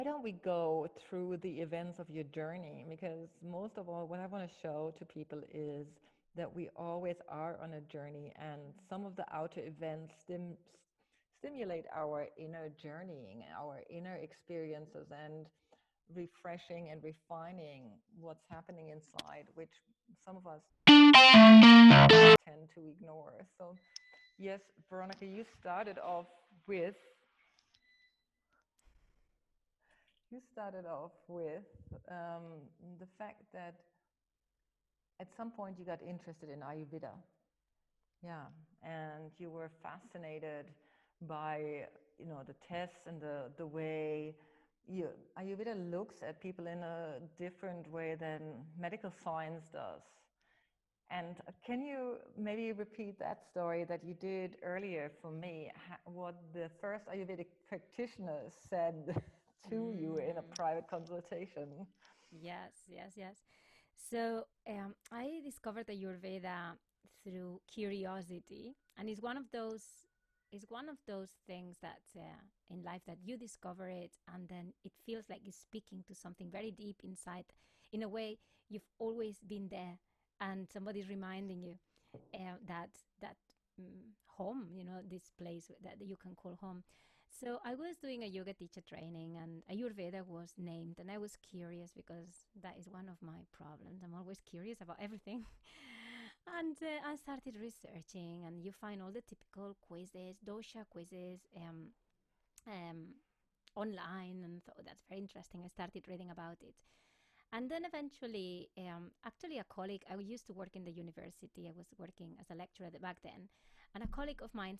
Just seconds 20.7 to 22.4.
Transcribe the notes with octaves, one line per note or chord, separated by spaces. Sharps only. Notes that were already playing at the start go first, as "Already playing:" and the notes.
D4
G5 C6
A3
A#3
C#2
E3 A4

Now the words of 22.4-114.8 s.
tend to ignore. So, yes, Veronica, you started off with you started off with um, the fact that at some point you got interested in Ayurveda. Yeah, and you were fascinated by you know the tests and the the way you, Ayurveda looks at people in a different way than medical science does. And can you maybe repeat that story that you did earlier for me? What the first Ayurvedic practitioner said to you in a mm. private consultation. Yes, yes, yes. So um, I discovered Ayurveda through curiosity, and it's one of those it's one of those things that uh, in life that you discover it and then it feels like you're speaking to something very deep inside. In a way you've always been there and somebody's reminding you uh, that that um, home you know this place that you can call home so I was doing a yoga teacher training and Ayurveda was named and I was curious because that is one of my problems. I'm always curious about everything. and uh, I started researching and you find all the typical quizzes, dosha quizzes, um, um, online and thought that's very interesting. I started reading about it. And then eventually, um, actually, a colleague, I used to work in the university, I was working as a lecturer back then, and a colleague of mine